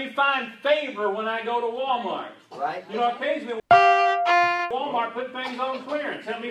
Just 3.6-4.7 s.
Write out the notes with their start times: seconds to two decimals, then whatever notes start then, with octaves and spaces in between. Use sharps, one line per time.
3.71 G4 F5
4.26 F4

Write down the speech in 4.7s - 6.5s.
Walmart put things on clearance. Help me